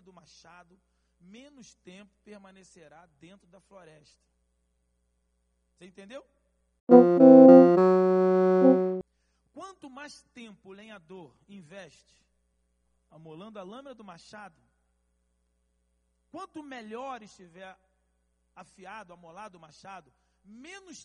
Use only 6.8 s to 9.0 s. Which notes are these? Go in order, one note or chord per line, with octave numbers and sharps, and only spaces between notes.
F3 B3
E3 C4
F3
F#3
C4